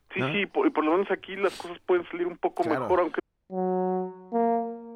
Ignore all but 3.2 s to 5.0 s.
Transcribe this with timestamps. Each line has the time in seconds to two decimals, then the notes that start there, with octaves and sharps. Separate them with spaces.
3.52 F#3
4.33 A#3